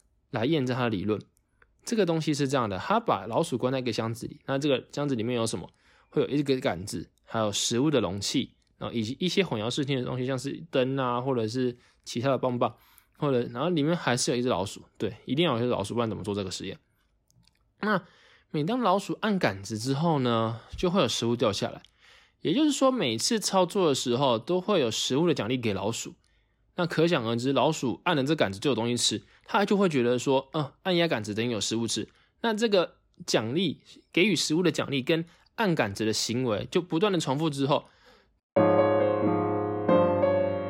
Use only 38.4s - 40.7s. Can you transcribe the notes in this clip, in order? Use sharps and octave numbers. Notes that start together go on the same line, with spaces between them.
G#2 F3 C#5
C#5
C5
G#2 F3
G2 F3 C5
C#5